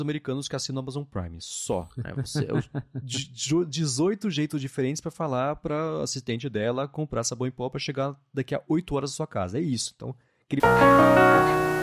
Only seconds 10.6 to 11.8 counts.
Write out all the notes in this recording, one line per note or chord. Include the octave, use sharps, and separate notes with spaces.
B1 A#4
C#4
B1 D#4
F#4
D#3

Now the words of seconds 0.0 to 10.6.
americanos que assinam Amazon Prime. Só. Né? Você, 18 jeitos diferentes para falar para assistente dela comprar sabão em pó para chegar daqui a 8 horas na sua casa. É isso. Então, aquele